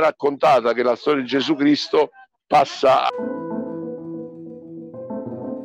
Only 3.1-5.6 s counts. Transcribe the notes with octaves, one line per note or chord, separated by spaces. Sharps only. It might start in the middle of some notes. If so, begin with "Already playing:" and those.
Already playing: B4
A3 C4
E3
A3 C4
E3
B3
E3
B3
E3
B3
E3
B3
B2 C5
A3 C4
B2
A3 C4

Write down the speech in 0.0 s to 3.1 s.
raccontata, che è la storia di Gesù Cristo, passa